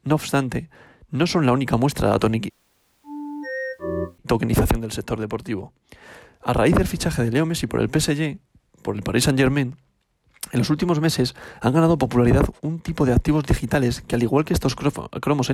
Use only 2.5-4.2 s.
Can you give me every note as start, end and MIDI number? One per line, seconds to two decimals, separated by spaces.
3.06 3.43 62
3.44 3.71 72
3.44 3.71 94
3.81 4.03 41
3.81 4.03 53
3.81 4.03 64
3.81 4.03 66
3.81 4.03 67
3.81 4.03 74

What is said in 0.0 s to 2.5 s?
no obstante, no son la única muestra de la